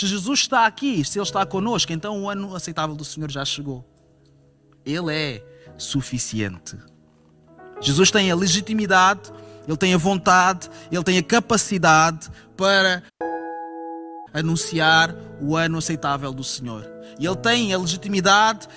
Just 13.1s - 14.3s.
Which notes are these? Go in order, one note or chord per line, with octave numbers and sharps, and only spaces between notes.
E4 B4 F#5 G#5